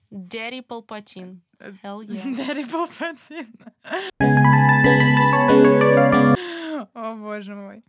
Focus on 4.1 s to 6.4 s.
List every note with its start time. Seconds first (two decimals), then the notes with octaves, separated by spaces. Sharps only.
4.20 C#3 G#3 B3 G#5
4.37 G#5
4.44 B5
4.53 A5
4.69 A5
4.84 C#3 G#3 B3 B5
5.00 B5
5.17 A5
5.33 C#5
5.48 C#3 G#3 B3 B4
5.65 C#5
5.81 D5
5.97 F5
6.12 C#3 G#3 B3 D5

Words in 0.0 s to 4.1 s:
Daddy Палпатин. Hell yeah. Дарри Палпатин.